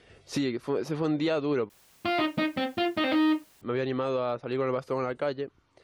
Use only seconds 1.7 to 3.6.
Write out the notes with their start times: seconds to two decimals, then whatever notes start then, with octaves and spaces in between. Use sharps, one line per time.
2.05 F4
2.18 D#4
2.38 D#4
2.57 C4
2.78 F4
2.97 D#4
3.04 C4
3.12 D#4